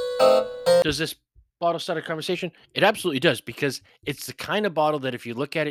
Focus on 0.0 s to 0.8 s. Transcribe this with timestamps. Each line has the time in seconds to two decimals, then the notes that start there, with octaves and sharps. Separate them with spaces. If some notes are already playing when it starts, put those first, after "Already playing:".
Already playing: B4 C#5
0.20 A3 C4 D#4
0.66 F3 A#4 C5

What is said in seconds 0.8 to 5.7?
Does this bottle start a conversation? It absolutely does because it's the kind of bottle that if you look at it